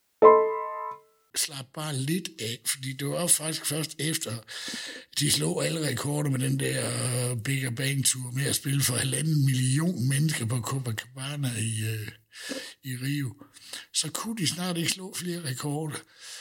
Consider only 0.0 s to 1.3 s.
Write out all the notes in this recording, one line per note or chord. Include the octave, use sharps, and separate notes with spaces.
A4 D#5 B5 C6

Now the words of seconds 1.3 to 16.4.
slappe bare lidt af. Fordi det var faktisk først efter, de slog alle rekorder med den der øh, Big Bigger Bang Tour med at spille for halvanden million mennesker på Copacabana i, øh, i Rio. Så kunne de snart ikke slå flere rekorder.